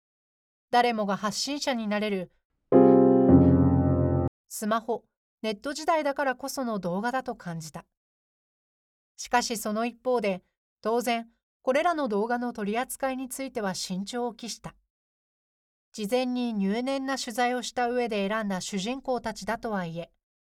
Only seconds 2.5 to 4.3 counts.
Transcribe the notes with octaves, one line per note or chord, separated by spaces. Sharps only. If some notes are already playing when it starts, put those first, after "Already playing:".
C3 G3 C4 F4 G#4
F1 F2 C#3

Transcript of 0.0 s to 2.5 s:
誰もが発信者になれる